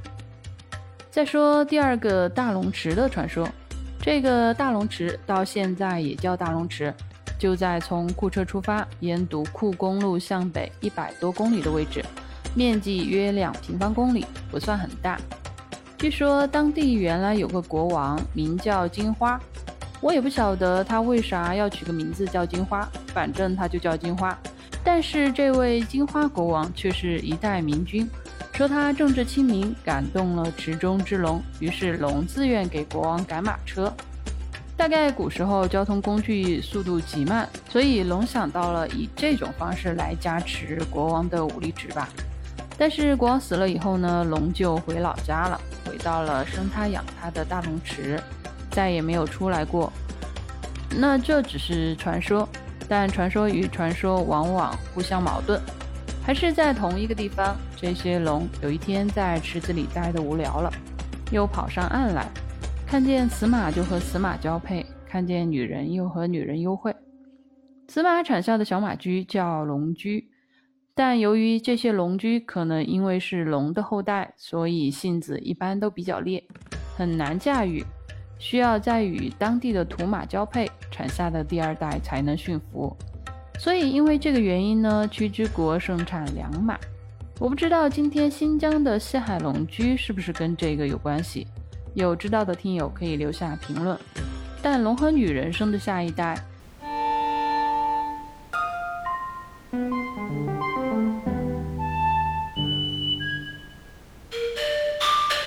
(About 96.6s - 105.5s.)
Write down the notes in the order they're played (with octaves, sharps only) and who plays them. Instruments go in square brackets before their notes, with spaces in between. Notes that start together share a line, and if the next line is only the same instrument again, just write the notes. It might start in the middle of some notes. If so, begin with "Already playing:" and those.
[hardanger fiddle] D4 A#4
[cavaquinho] F5 D#6 [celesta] F6
[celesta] C6 A#6
[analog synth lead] B3
C6
G#3
D3
G4
C6
C4
A3
[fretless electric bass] D#2 G3 B3
[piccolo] A5
[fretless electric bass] G2 D3 [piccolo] F#7
[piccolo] G#6
[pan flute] A#4
D5
D6
D5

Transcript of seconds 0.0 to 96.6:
再说第二个大龙池的传说，这个大龙池到现在也叫大龙池，就在从库车出发，沿独库公路向北一百多公里的位置，面积约两平方公里，不算很大。据说当地原来有个国王，名叫金花。我也不晓得他为啥要取个名字叫金花，反正他就叫金花。但是这位金花国王却是一代明君，说他政治清明，感动了池中之龙，于是龙自愿给国王赶马车。大概古时候交通工具速度极慢，所以龙想到了以这种方式来加持国王的武力值吧。但是国王死了以后呢，龙就回老家了，回到了生他养他的大龙池。再也没有出来过。那这只是传说，但传说与传说往往互相矛盾。还是在同一个地方，这些龙有一天在池子里待得无聊了，又跑上岸来，看见雌马就和雌马交配，看见女人又和女人幽会。死马产下的小马驹叫龙驹，但由于这些龙驹可能因为是龙的后代，所以性子一般都比较烈，很难驾驭，需要再与当地的土马交配，产下的第二代才能驯服。所以因为这个原因呢，屈之国盛产良马。我不知道今天新疆的西海龙驹是不是跟这个有关系，有知道的听友可以留下评论。但龙和女人生的下一代